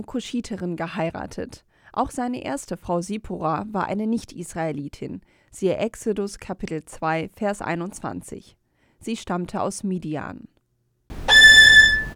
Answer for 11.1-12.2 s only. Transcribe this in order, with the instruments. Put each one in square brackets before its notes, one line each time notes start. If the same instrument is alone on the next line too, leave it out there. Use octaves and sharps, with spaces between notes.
[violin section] A6